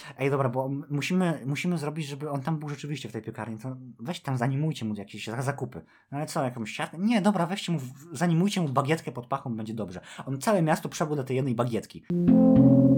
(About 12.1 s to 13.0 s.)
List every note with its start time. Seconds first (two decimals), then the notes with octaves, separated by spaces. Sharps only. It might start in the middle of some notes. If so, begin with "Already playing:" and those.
Already playing: F3
12.28 A3 C4
12.56 C3 C#4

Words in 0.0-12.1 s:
Ej, dobra, bo musimy, musimy zrobić, żeby on tam był rzeczywiście w tej piekarni. To weź tam, zanimujcie mu jakieś za- zakupy. No ale co, jakąś siatkę? Nie, dobra, weźcie mu, zanimujcie mu bagietkę pod pachą, będzie dobrze. On całe miasto przebył do tej jednej bagietki.